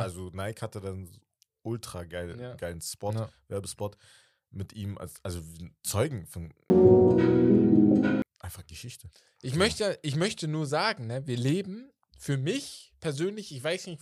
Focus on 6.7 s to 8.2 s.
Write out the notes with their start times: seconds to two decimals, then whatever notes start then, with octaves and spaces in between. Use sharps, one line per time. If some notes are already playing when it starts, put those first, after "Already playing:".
Already playing: F#3 A#3 D4
6.84 B2
7.06 E4
7.27 B3
7.49 G#3
7.70 D#3
7.91 C4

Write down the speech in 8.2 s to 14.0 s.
einfach Geschichte. Ich möchte, ich möchte nur sagen, ne, wir leben für mich persönlich, ich weiß nicht,